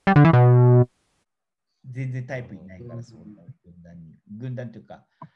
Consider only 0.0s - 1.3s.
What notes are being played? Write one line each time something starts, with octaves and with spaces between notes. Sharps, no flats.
G3
D3
E3
B2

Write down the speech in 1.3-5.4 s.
全然タイプいないから、そんな軍団に。軍団というか、